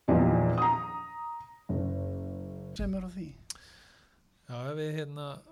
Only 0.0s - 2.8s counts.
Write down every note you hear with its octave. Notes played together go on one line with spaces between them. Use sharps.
E2 A#2 D#3 F3 G3 D#4
A#5 D#6
F#1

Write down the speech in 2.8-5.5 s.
sem er á því. já, ef við hérna